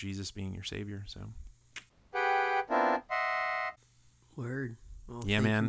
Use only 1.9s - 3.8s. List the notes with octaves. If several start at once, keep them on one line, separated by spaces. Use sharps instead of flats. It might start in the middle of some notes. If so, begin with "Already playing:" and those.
G4 G#4 B4 F#5 G5
B3 C4 D4 E4 F4 A#4
D#5 E5 F#5 C6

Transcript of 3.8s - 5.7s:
Word. Well, Yeah, thank you, man.